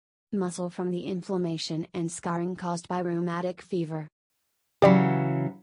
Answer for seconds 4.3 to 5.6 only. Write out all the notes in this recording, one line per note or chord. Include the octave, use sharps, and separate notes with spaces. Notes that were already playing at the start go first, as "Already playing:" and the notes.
C#3 E3 F#3 G4 D5 B5